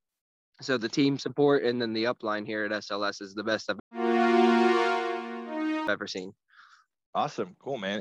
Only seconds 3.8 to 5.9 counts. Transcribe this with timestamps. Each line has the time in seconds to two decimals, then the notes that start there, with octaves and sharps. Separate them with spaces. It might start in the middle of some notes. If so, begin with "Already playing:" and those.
3.91 A#3 F4 F#4
5.45 D#4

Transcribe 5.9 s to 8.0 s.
ever seen. Awesome, cool, man.